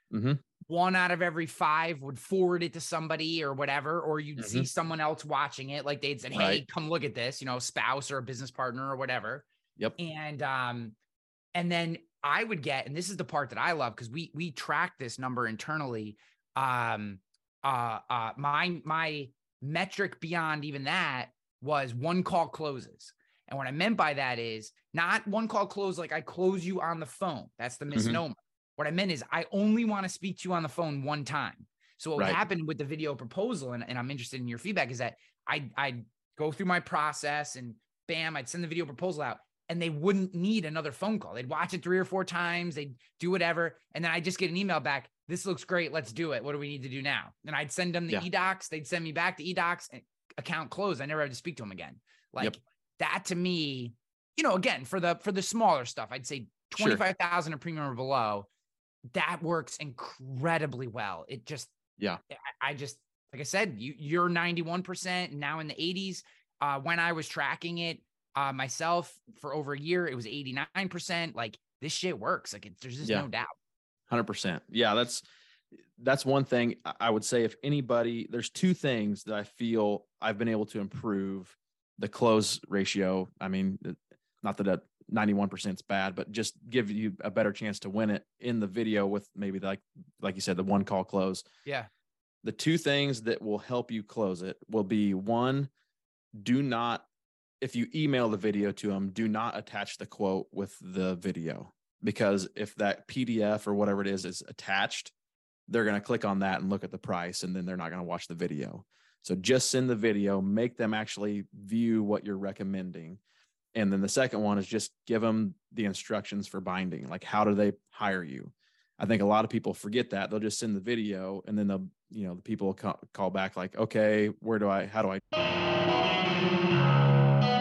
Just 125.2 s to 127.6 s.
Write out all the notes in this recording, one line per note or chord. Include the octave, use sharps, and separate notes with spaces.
F3 D#4
B3 E4
F#3
F3 F#3
C#2
B3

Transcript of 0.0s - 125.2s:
Mhm. One out of every five would forward it to somebody or whatever, or you'd see someone else watching it. Like they'd said, Hey, Right. come look at this, you know, spouse or a business partner or whatever. Yep. And um, and then I would get, and this is the part that I love because we we track this number internally. Um, uh, uh, my my metric beyond even that was one call closes. And what I meant by that is not one call close like I close you on the phone. That's the mm-hmm. misnomer. What I meant is I only want to speak to you on the phone one time. So what Right. happened with the video proposal, and, and I'm interested in your feedback, is that I I'd go through my process and bam, I'd send the video proposal out and they wouldn't need another phone call. They'd watch it three or four times, they'd do whatever. And then I just get an email back. This looks great. Let's do it. What do we need to do now? And I'd send them the Yeah. eDocs. They'd send me back the eDocs and account closed. I never had to speak to them again. Like Yep. that to me, you know, again, for the for the smaller stuff, I'd say Sure. 25,000 or premium or below. That works incredibly well. It just Yeah. I, I just like I said, you you're 91% now in the 80s. Uh when I was tracking it uh myself for over a year, it was 89%. Like this shit works. Like it's there's just Yeah. no doubt. Hundred percent. Yeah, that's that's one thing I- would say. If anybody, there's two things that I feel I've been able to improve the close ratio. I mean, not that one percent is bad, but just give you a better chance to win it in the video with maybe like like you said, the one call close. Yeah. The two things that will help you close it will be one, do not if you email the video to them, do not attach the quote with the video because if that PDF or whatever it is is attached, they're going to click on that and look at the price and then they're not going to watch the video. So just send the video, make them actually view what you're recommending. And then the second one is just give them the instructions for binding. Like, how do they hire you? I think a lot of people forget that they'll just send the video and then they'll, you know, the people call back like, okay, where do I, how do I